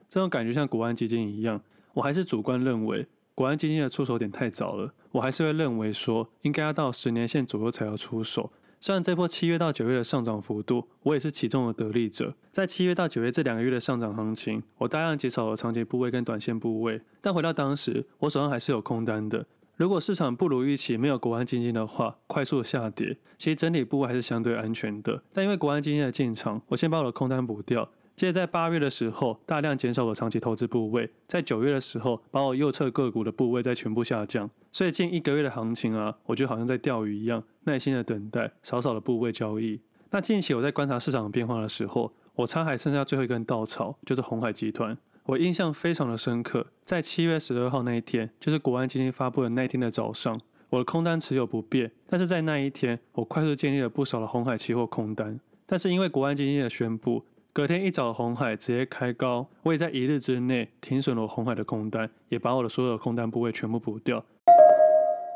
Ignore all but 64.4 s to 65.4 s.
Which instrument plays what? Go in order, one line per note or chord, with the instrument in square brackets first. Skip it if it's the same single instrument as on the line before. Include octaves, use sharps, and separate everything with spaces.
[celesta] F5
D#5
D#5